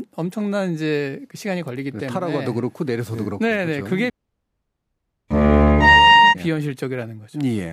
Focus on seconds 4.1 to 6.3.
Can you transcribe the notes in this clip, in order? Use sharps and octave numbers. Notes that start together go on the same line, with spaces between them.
D2
A#5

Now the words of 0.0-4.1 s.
엄청난 이제 그 시간이 걸리기 때문에 타라가도 그렇고 내려서도 그렇고 네네 네. 그렇죠. 그게 예.